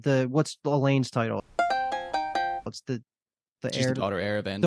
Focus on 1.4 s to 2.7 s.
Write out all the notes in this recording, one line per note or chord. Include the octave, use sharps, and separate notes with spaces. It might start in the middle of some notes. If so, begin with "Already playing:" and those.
F5
C4 G5
F3 G#5
D#4 G5
F3 G5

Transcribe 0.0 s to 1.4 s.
The what's Elayne's title?